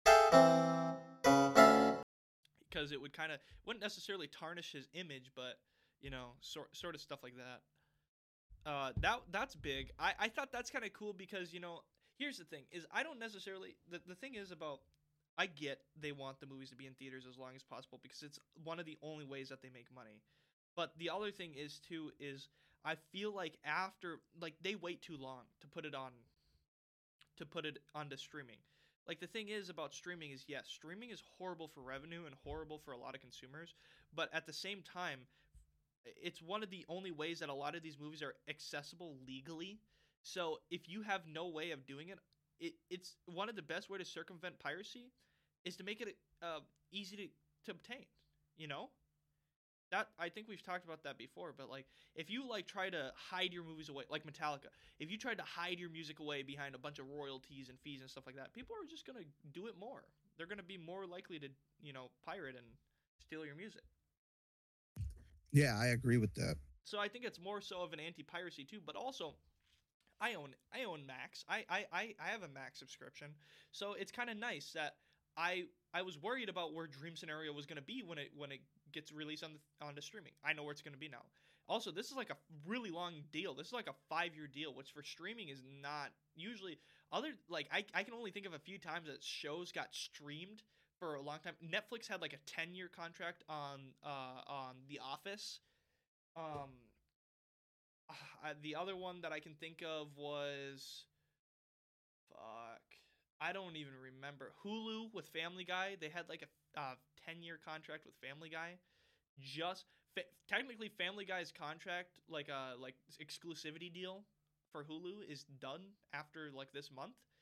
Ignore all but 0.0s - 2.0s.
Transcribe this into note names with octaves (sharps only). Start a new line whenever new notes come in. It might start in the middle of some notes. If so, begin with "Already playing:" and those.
G#4 A4 E5 F5 G5 A5
E3 C4
C#3 B4
D2 C#4 E5 F5 A5 B5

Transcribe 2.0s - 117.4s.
Because it would kind of wouldn't necessarily tarnish his image but you know sort sort of stuff like that. Uh that that's big. I i thought that's kind of cool because you know here's the thing is i don't necessarily the, the thing is about i get they want the movies to be in theaters as long as possible because it's one of the only ways that they make money. But the other thing is too is i feel like after like they wait too long to put it on to put it onto streaming. Like the thing is about streaming is yes streaming is horrible for revenue and horrible for a lot of consumers but at the same time it's one of the only ways that a lot of these movies are accessible legally. So if you have no way of doing it, it it's one of the best way to circumvent piracy is to make it uh, easy to, to obtain you know that I think we've talked about that before, but like if you like try to hide your movies away, like Metallica, if you tried to hide your music away behind a bunch of royalties and fees and stuff like that, people are just gonna do it more. They're gonna be more likely to you know pirate and steal your music. Yeah, I agree with that. So I think it's more so of an anti-piracy too, but also I own I own Max. I I I, I have a Max subscription, so it's kind of nice that I I was worried about where Dream Scenario was going to be when it when it gets released on the onto streaming. I know where it's going to be now. Also, this is like a really long deal. This is like a five year deal, which for streaming is not usually other like I I can only think of a few times that shows got streamed for a long time. Netflix had like a ten year contract on uh on The Office. Um, uh, the other one that I can think of was fuck. I don't even remember Hulu with Family Guy. They had like a uh, ten year contract with Family Guy. Just fa- technically, Family Guy's contract, like a like exclusivity deal for Hulu, is done after like this month.